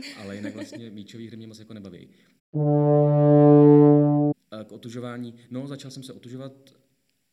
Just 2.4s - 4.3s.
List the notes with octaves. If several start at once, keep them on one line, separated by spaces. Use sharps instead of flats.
D3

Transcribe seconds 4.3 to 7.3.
K otužování, no začal jsem se otužovat